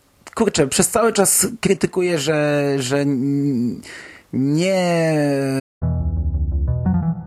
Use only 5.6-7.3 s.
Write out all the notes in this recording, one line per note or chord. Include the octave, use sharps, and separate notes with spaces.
E2 B2 E3
C#2
C#2
C#2
C#2
B2
F2 F#3
F3
E3